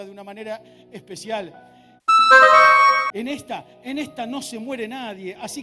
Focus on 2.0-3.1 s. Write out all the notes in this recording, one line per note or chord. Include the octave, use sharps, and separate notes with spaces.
E6
E6
C5
D#5
C#6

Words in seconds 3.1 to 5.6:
En esta, en esta no se muere nadie, así